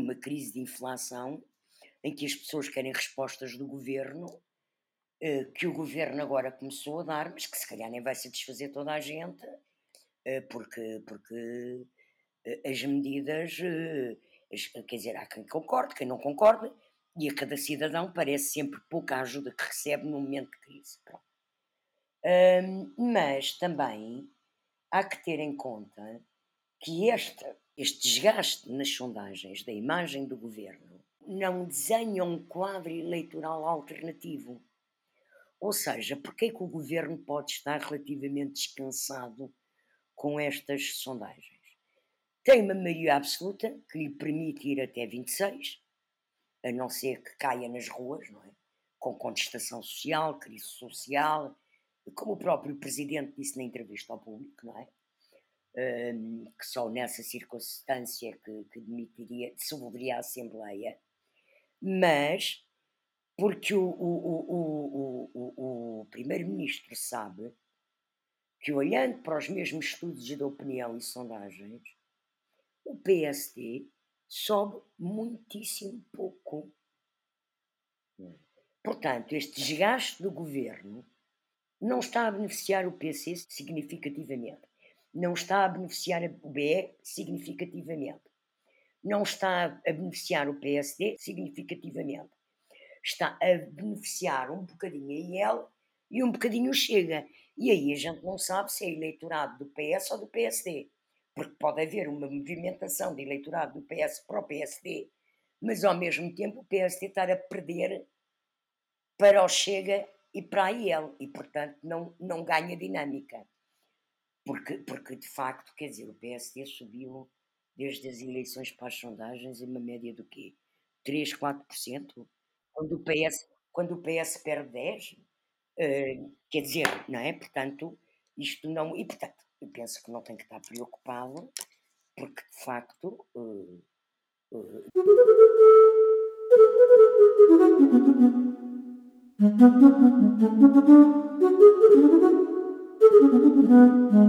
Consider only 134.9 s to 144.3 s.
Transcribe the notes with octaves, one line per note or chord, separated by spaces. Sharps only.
F#4
G#4
B4
A4
A4
A4
B4
A4
B4
B4
A4
G#4
G#4
E4
F#4
C#4
B3
C#4
B3
G#3
B3
C#4
B3
G#3
A3
C#4
C#4
D4
F#4
G#4
A4
G#4
C#4
D4
E4
F#4
A4
G#4
C#4
B3
D4
C#4
A3
B3
G#3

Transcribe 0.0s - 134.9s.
uma crise de inflação, em que as pessoas querem respostas do governo, eh, que o governo agora começou a dar, mas que se calhar nem vai satisfazer toda a gente, eh, porque, porque eh, as medidas, quer dizer, há quem concorde, quem não concorde, e a cada cidadão parece sempre pouca ajuda que recebe num momento de crise. mas também há que ter em conta que este desgaste nas sondagens da imagem do governo não desenha um quadro eleitoral alternativo. Ou seja, porque é que o governo pode estar relativamente descansado com estas sondagens? Tem uma maioria absoluta que lhe permite ir até 26, a não ser que caia nas ruas, não é? Com contestação social, crise social, como o próprio presidente disse na entrevista ao público, não é? Um, que só nessa circunstância que, que demitiria, dissolveria a Assembleia, mas Porque o, o, o, o, primeiro-ministro sabe que, olhando para os mesmos estudos de opinião e sondagens, o PSD sobe muitíssimo pouco. Portanto, este desgaste do governo não está a beneficiar o PC significativamente, não está a beneficiar o BE significativamente, não está a beneficiar o PSD significativamente, está a beneficiar um bocadinho a IEL e um bocadinho Chega. E aí a gente não sabe se é eleitorado do PS ou do PSD, porque pode haver uma movimentação de eleitorado do PS para o PSD, mas ao mesmo tempo o PSD estar a perder para o Chega e para a IEL, e portanto não, não ganha dinâmica. Porque, porque de facto, quer dizer, o PSD subiu desde as eleições para as sondagens em uma média do quê? 3, 4%? Quando o PS, quando o PS perde 10, uh, eh, quer dizer, não é? Portanto, isto não. E portanto, eu penso que não tem que estar preocupado, porque de facto, uh, uh,